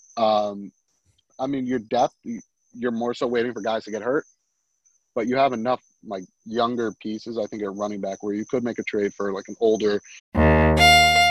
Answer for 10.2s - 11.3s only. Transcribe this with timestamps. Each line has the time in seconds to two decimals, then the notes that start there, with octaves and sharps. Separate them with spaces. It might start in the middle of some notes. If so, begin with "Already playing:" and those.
10.34 D#2
10.77 F5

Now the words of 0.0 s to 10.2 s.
Um, I mean, your depth, you- you're more so waiting for guys to get hurt, but you have enough like younger pieces. I think at running back where you could make a trade for like an older